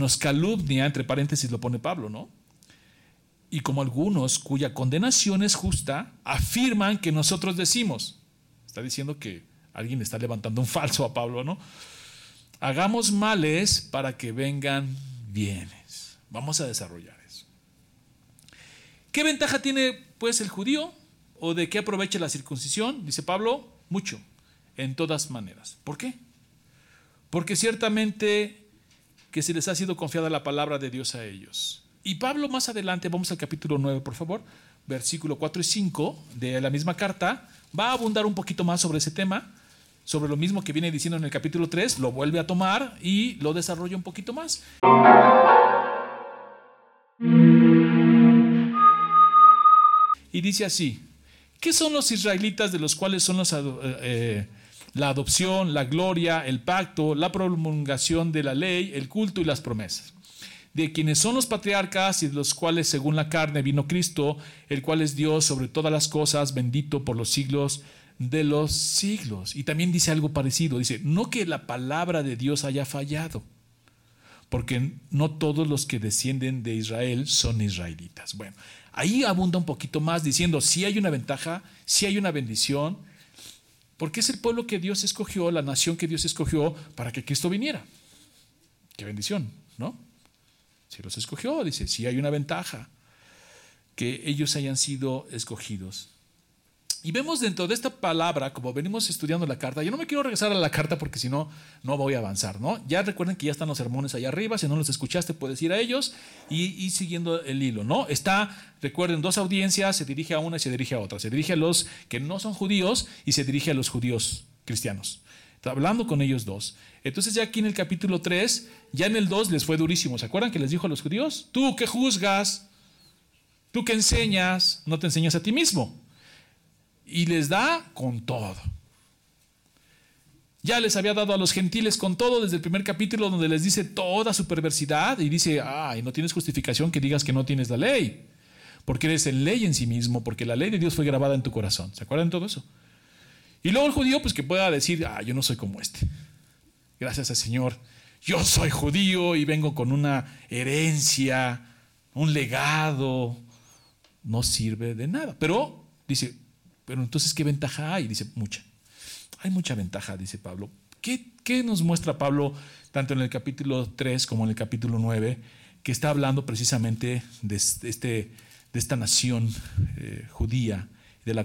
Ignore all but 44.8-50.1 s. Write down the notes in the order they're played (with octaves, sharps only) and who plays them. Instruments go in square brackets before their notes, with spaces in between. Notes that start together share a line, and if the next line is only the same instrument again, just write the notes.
[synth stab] C3 F#3 A#3 C6 D6 E7
G#3 B3 C#4 F4 A4 A#4
C5 G5 D6 A6
A#4 B4 C#5 G#5 A5 G6
[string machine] E3 A#3
[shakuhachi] D#6